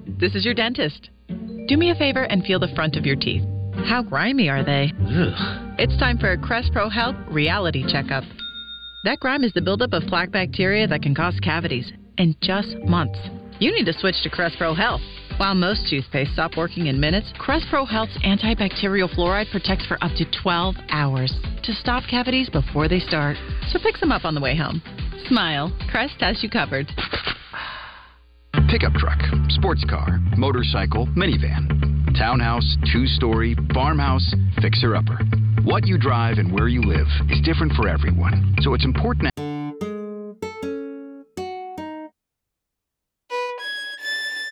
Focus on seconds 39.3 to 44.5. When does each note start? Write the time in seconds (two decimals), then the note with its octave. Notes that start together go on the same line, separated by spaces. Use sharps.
39.37 D3
39.81 G#3
40.42 A4
40.62 C#4
41.37 F#4
41.78 D#4
43.30 B4
43.61 G#6
44.00 A6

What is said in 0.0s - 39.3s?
This is your dentist. Do me a favor and feel the front of your teeth. How grimy are they? Ugh. It's time for a Crest Pro Health reality checkup. That grime is the buildup of plaque bacteria that can cause cavities in just months. You need to switch to Crest Pro Health. While most toothpaste stop working in minutes, Crest Pro Health's antibacterial fluoride protects for up to 12 hours to stop cavities before they start. So pick some up on the way home. Smile. Crest has you covered. Pickup truck, sports car, motorcycle, minivan, townhouse, two story, farmhouse, fixer upper. What you drive and where you live is different for everyone, so it's important to